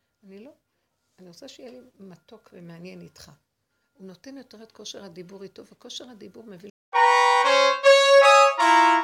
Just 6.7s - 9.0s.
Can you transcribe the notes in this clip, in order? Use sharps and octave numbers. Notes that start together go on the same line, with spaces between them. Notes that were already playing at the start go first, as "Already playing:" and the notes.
B4 G5 A#5 C#6
C#4 C5 C#5
C#5
C#5 E5 G#5 D#6
E4 F4 A#5 C#6